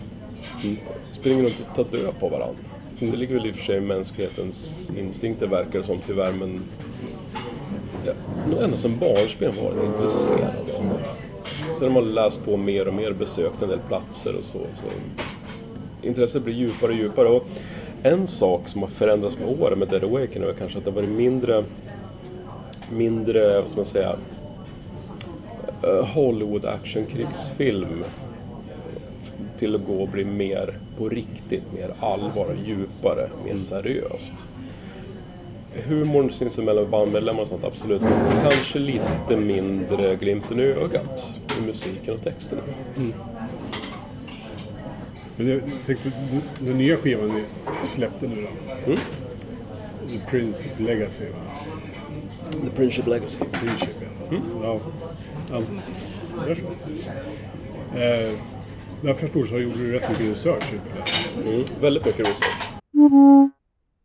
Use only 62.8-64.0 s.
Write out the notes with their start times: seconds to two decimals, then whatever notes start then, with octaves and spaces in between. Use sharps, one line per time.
62.95 D4
63.10 C#4